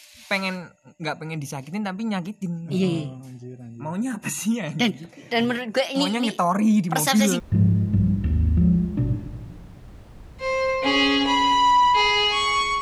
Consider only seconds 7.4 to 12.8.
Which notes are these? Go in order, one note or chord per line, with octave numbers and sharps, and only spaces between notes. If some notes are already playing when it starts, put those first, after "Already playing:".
G#2 F3 G#3
B1 G2 F3 G3
G#1 D#2
F3 F#3 G#3
G#1 B2 D4
C5
C#4 G#4
B5
G#4
C#6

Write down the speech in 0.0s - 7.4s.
pengen nggak pengen disakitin tapi nyakitin Iya iya. Anjir, anjir. maunya apa sih ya Dan dan menurut gue ini, maunya ini ngetori di persepsi mobil